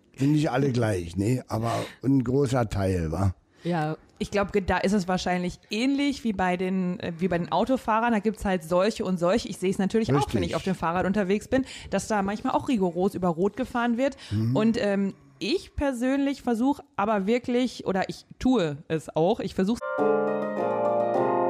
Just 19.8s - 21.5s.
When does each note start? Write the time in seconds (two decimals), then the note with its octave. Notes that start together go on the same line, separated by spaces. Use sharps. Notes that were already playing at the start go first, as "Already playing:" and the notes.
Already playing: A#4 C5 D5
19.98 D3 G#3
20.27 D#5
20.42 D#5
20.56 A#2 F3 G#3 D5
20.70 D5
20.85 D5
21.00 D#5
21.14 C3 F3 G#3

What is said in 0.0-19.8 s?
Sind nicht alle gleich, nee, aber ein großer Teil, wa? Ja, Ich glaube, da ist es wahrscheinlich ähnlich wie bei den, äh, wie bei den Autofahrern. Da gibt's halt solche und solche. Ich sehe es natürlich auch, Richtig. wenn ich auf dem Fahrrad unterwegs bin, dass da manchmal auch rigoros über Rot gefahren wird. Und ähm, ich persönlich versuche aber wirklich, oder ich tue es auch, ich versuche es